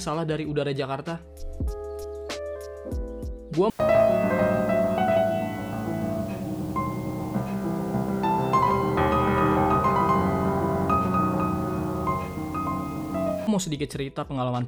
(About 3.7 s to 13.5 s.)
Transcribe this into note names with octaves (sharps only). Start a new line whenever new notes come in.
A1 D#5
E5
A1
D#5
F#3
G2
C5
A1 D#5
A1
F#3 E5
G2
A1 F#5
E5
A1 F#5
E3
G2
A1
A1
E3
G2
E1
F#3
D#3
D#2
E1 C6
F#3
D#3
D#2
C2
G3
E3
C3
C2
G3
E3 A5
C3
E1 C6
B5
G3 C6
D#3
D#2
E1 D#6
G3
D#3 D#6
D#2
F#1 D#6
G3 C6
E3 B5
C6
F#2
F#1
G3
E3
F#2
E1 D#6
F#3
D#3 D#6
D#2
D#6
E1
F#3
D#3
D#2
F#1 C6
F#1
D#3
F#2 D#6
F#1 C6
F#1
D#3
F#2 E5
D#5